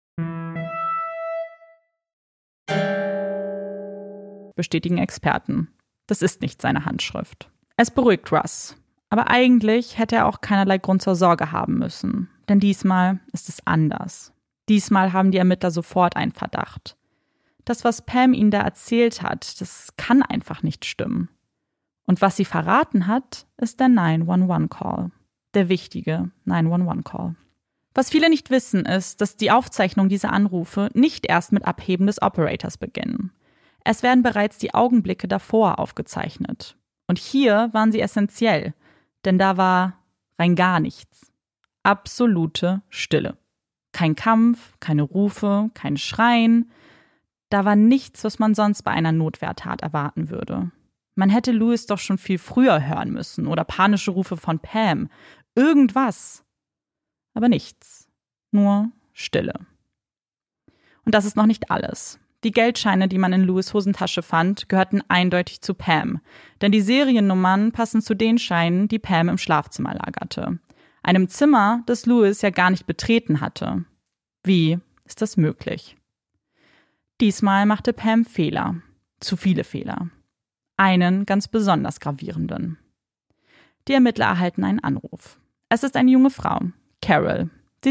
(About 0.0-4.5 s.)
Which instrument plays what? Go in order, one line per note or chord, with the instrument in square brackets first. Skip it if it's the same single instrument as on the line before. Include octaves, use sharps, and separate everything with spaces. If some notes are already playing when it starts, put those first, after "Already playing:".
[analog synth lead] E3
E5
[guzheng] E3 G3 G#3 F5 G5 C6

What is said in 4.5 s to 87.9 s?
bestätigen Experten. Das ist nicht seine Handschrift. Es beruhigt Russ. Aber eigentlich hätte er auch keinerlei Grund zur Sorge haben müssen. Denn diesmal ist es anders. Diesmal haben die Ermittler sofort einen Verdacht. Das, was Pam ihnen da erzählt hat, das kann einfach nicht stimmen. Und was sie verraten hat, ist der 911-Call. Der wichtige 911-Call. Was viele nicht wissen, ist, dass die Aufzeichnung dieser Anrufe nicht erst mit Abheben des Operators beginnen. Es werden bereits die Augenblicke davor aufgezeichnet. Und hier waren sie essentiell, denn da war rein gar nichts. Absolute Stille. Kein Kampf, keine Rufe, kein Schreien. Da war nichts, was man sonst bei einer Notwehrtat erwarten würde. Man hätte Louis doch schon viel früher hören müssen oder panische Rufe von Pam. Irgendwas aber nichts, nur Stille. Und das ist noch nicht alles. Die Geldscheine, die man in Louis Hosentasche fand, gehörten eindeutig zu Pam, denn die Seriennummern passen zu den Scheinen, die Pam im Schlafzimmer lagerte. Einem Zimmer, das Louis ja gar nicht betreten hatte. Wie ist das möglich? Diesmal machte Pam Fehler. Zu viele Fehler. Einen ganz besonders gravierenden. Die Ermittler erhalten einen Anruf. Es ist eine junge Frau, Carol. Sie